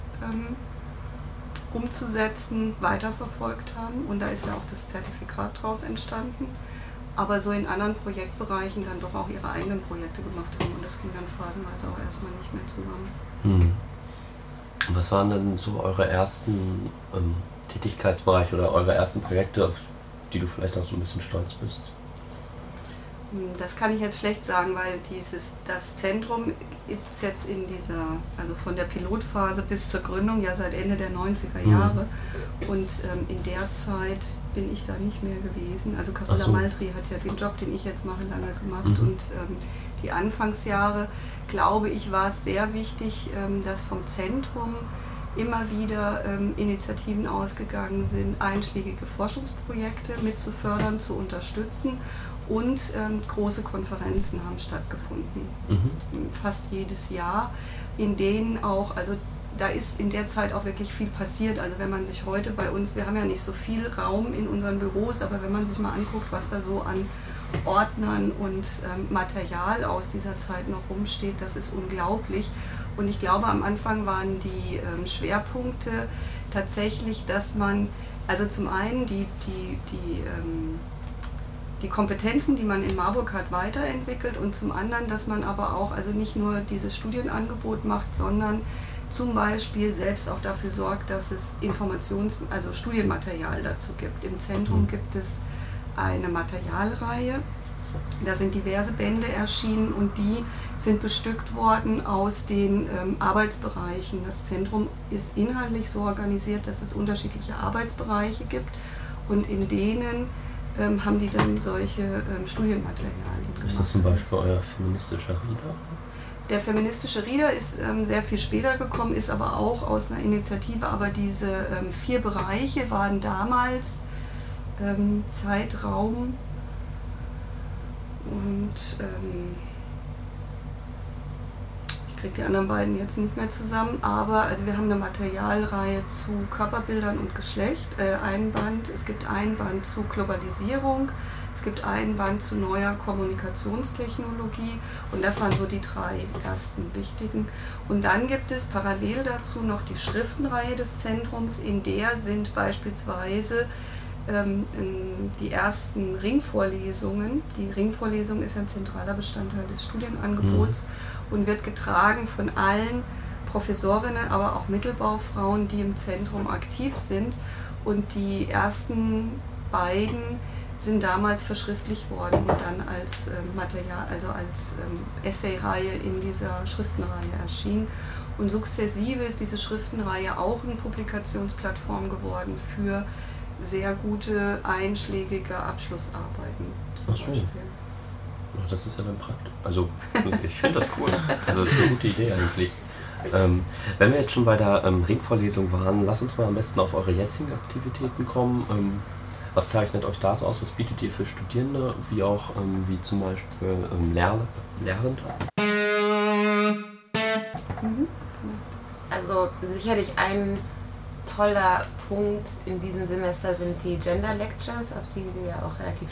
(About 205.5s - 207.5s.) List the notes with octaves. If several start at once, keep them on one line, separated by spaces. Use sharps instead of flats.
G#3
A3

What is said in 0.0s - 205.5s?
ähm, umzusetzen, weiterverfolgt haben und da ist ja auch das Zertifikat daraus entstanden, aber so in anderen Projektbereichen dann doch auch ihre eigenen Projekte gemacht haben und das ging dann phasenweise auch erstmal nicht mehr zusammen. Hm. Was waren denn so eure ersten ähm, Tätigkeitsbereich oder eure ersten Projekte, auf die du vielleicht auch so ein bisschen stolz bist? Hm, das kann ich jetzt schlecht sagen, weil dieses, das Zentrum es jetzt in dieser, also von der Pilotphase bis zur Gründung ja seit Ende der 90er mhm. Jahre. Mhm. Und ähm, in der Zeit bin ich da nicht mehr gewesen. Also Carola so. Maltri hat ja den Job, den ich jetzt mache, lange gemacht. Mhm. Und ähm, die Anfangsjahre, glaube ich, war es sehr wichtig, ähm, dass vom Zentrum immer wieder ähm, Initiativen ausgegangen sind, einschlägige Forschungsprojekte mitzufördern, zu unterstützen und ähm, große Konferenzen haben stattgefunden, mhm. fast jedes Jahr, in denen auch, also da ist in der Zeit auch wirklich viel passiert. Also wenn man sich heute bei uns, wir haben ja nicht so viel Raum in unseren Büros, aber wenn man sich mal anguckt, was da so an Ordnern und ähm, Material aus dieser Zeit noch rumsteht, das ist unglaublich. Und ich glaube, am Anfang waren die ähm, Schwerpunkte tatsächlich, dass man, also zum einen die, die, die, ähm, die Kompetenzen, die man in Marburg hat, weiterentwickelt und zum anderen, dass man aber auch also nicht nur dieses Studienangebot macht, sondern zum Beispiel selbst auch dafür sorgt, dass es Informations-, also Studienmaterial dazu gibt. Im Zentrum mhm. gibt es eine Materialreihe, da sind diverse Bände erschienen und die sind bestückt worden aus den ähm, Arbeitsbereichen. Das Zentrum ist inhaltlich so organisiert, dass es unterschiedliche Arbeitsbereiche gibt und in denen ähm, haben die dann solche ähm, Studienmaterialien gemacht. Ist das zum Beispiel euer feministischer Reader? Der feministische Reader ist ähm, sehr viel später gekommen, ist aber auch aus einer Initiative, aber diese ähm, vier Bereiche waren damals ähm, Zeitraum und ähm, ich kriege die anderen beiden jetzt nicht mehr zusammen, aber also wir haben eine Materialreihe zu Körperbildern und Geschlecht, äh, ein Band, es gibt ein Band zu Globalisierung, es gibt einen Band zu neuer Kommunikationstechnologie. Und das waren so die drei ersten wichtigen. Und dann gibt es parallel dazu noch die Schriftenreihe des Zentrums, in der sind beispielsweise ähm, die ersten Ringvorlesungen. Die Ringvorlesung ist ein zentraler Bestandteil des Studienangebots mhm. und wird getragen von allen Professorinnen, aber auch Mittelbaufrauen, die im Zentrum aktiv sind. Und die ersten beiden sind damals verschriftlicht worden und dann als äh, Material, also als ähm, Essayreihe in dieser Schriftenreihe erschienen. Und sukzessive ist diese Schriftenreihe auch eine Publikationsplattform geworden für sehr gute einschlägige Abschlussarbeiten. Zum Ach so. Beispiel. das ist ja dann praktisch. Also ich finde das cool. Also das ist eine gute Idee eigentlich. Ähm, wenn wir jetzt schon bei der ähm, Ringvorlesung waren, lass uns mal am besten auf eure jetzigen Aktivitäten kommen. Ähm, was zeichnet euch da so aus? Was bietet ihr für Studierende, wie auch ähm, wie zum Beispiel ähm, Lehr Lehrende?